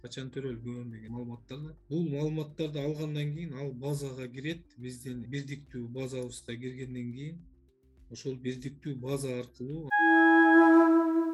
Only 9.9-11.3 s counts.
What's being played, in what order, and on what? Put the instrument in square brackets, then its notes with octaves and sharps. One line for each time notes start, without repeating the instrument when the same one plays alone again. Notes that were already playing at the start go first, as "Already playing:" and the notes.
Already playing: [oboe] G#5
[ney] E4